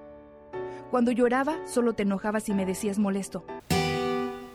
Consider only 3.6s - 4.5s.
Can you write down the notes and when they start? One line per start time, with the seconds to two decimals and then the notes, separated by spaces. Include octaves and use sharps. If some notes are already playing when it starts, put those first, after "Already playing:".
3.70 B3 G4 B4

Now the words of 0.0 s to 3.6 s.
Cuando lloraba, solo te enojabas y me decías molesto.